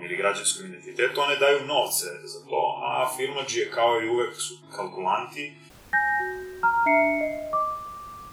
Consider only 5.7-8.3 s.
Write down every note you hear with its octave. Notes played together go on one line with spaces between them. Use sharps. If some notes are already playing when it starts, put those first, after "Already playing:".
G#5 G6 A#6
F#4
A#5 F6
D4 E5 C7 C#7
D#5
D6